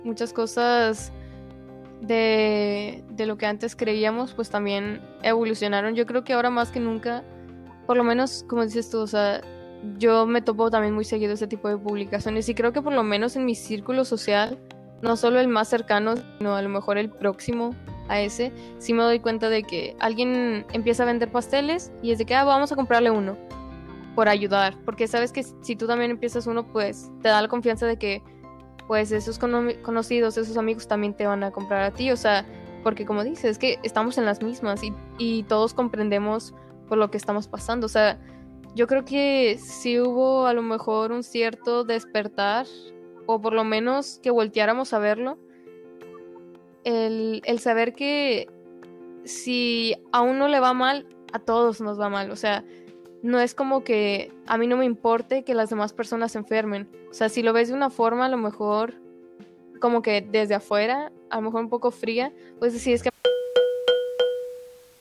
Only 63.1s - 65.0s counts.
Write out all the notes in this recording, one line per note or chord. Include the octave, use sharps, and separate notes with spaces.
B4
B4
B4
B4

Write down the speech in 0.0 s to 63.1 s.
Muchas cosas de, de lo que antes creíamos, pues también evolucionaron. Yo creo que ahora más que nunca, por lo menos, como dices tú, o sea, yo me topo también muy seguido ese tipo de publicaciones y creo que por lo menos en mi círculo social, no solo el más cercano, sino a lo mejor el próximo a ese, sí me doy cuenta de que alguien empieza a vender pasteles y es de que ah, vamos a comprarle uno por ayudar, porque sabes que si tú también empiezas uno, pues te da la confianza de que pues esos conocidos, esos amigos también te van a comprar a ti, o sea, porque como dices, es que estamos en las mismas y, y todos comprendemos por lo que estamos pasando, o sea, yo creo que sí hubo a lo mejor un cierto despertar, o por lo menos que volteáramos a verlo, el, el saber que si a uno le va mal, a todos nos va mal, o sea, no es como que a mí no me importe que las demás personas se enfermen. O sea, si lo ves de una forma, a lo mejor como que desde afuera, a lo mejor un poco fría, pues decir es que a